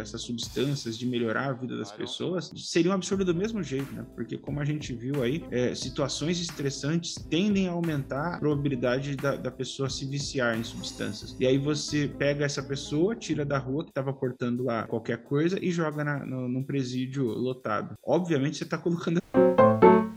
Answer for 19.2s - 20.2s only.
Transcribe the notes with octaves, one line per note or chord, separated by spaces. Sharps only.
F#3 C4
A2 C5
F#3 A3 A4